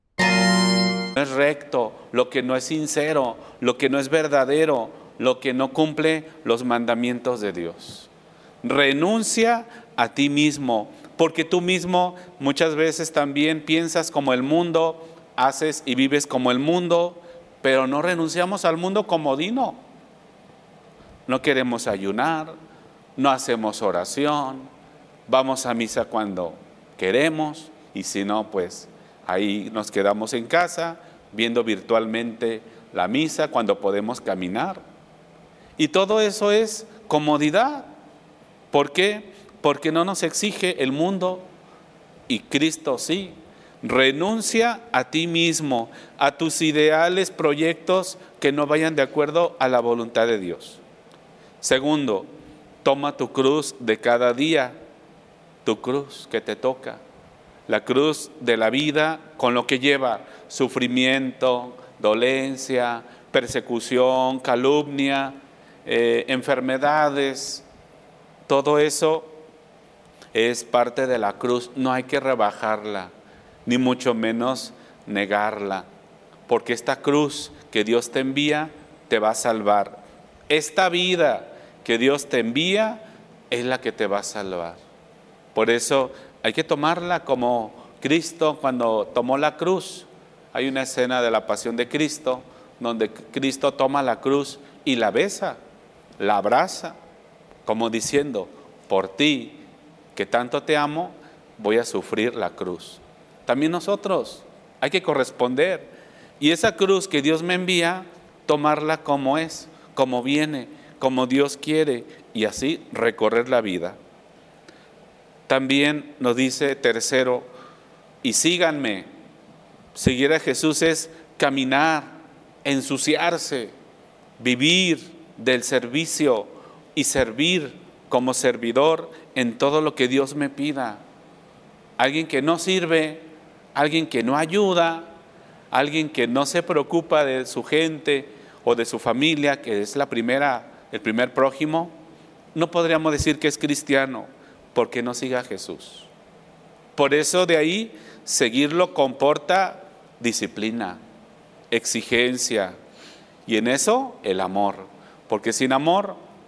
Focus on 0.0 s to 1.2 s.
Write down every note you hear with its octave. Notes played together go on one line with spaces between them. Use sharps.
A#2 F#3 F4 A5 A#5 C6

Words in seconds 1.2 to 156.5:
es recto, lo que no es sincero, lo que no es verdadero, lo que no cumple los mandamientos de Dios. Renuncia a ti mismo, porque tú mismo muchas veces también piensas como el mundo, haces y vives como el mundo, pero no renunciamos al mundo comodino. No queremos ayunar, no hacemos oración, vamos a misa cuando queremos y si no, pues ahí nos quedamos en casa viendo virtualmente la misa cuando podemos caminar. Y todo eso es comodidad. ¿Por qué? Porque no nos exige el mundo y Cristo sí. Renuncia a ti mismo, a tus ideales, proyectos que no vayan de acuerdo a la voluntad de Dios. Segundo, toma tu cruz de cada día, tu cruz que te toca, la cruz de la vida con lo que lleva sufrimiento, dolencia, persecución, calumnia, eh, enfermedades, todo eso es parte de la cruz, no hay que rebajarla, ni mucho menos negarla, porque esta cruz que Dios te envía te va a salvar. Esta vida que Dios te envía es la que te va a salvar. Por eso hay que tomarla como Cristo cuando tomó la cruz. Hay una escena de la pasión de Cristo donde Cristo toma la cruz y la besa, la abraza, como diciendo, por ti que tanto te amo, voy a sufrir la cruz. También nosotros hay que corresponder. Y esa cruz que Dios me envía, tomarla como es, como viene, como Dios quiere, y así recorrer la vida. También nos dice tercero, y síganme. Seguir a Jesús es caminar, ensuciarse, vivir del servicio y servir como servidor en todo lo que Dios me pida. Alguien que no sirve, alguien que no ayuda, alguien que no se preocupa de su gente o de su familia, que es la primera, el primer prójimo, no podríamos decir que es cristiano porque no siga a Jesús. Por eso de ahí seguirlo comporta disciplina, exigencia y en eso el amor, porque sin amor